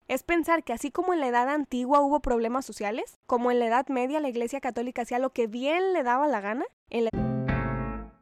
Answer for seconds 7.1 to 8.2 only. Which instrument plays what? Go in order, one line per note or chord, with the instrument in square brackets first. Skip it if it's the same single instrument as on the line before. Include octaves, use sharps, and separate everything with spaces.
[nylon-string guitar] C3 G#3 G4 [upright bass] E3 A3
[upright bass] G#1 E3 [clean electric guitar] A3 A#3 C#4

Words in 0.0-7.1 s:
Es pensar que así como en la edad antigua hubo problemas sociales, como en la edad media la Iglesia Católica hacía lo que bien le daba la gana, en la